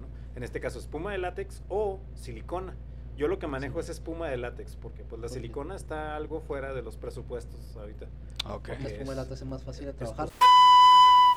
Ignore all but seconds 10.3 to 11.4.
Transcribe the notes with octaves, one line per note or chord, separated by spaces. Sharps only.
B5